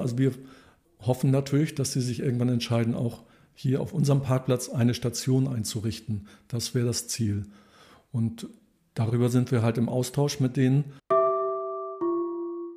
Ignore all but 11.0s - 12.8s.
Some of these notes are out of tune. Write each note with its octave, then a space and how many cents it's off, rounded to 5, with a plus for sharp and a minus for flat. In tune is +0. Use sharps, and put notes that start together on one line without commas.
G4 -30 E5 +0 D6 +0
F4 -30 C#6 +0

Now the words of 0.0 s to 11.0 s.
Also wir hoffen natürlich, dass sie sich irgendwann entscheiden, auch hier auf unserem Parkplatz eine Station einzurichten. Das wäre das Ziel. Und darüber sind wir halt im Austausch mit denen.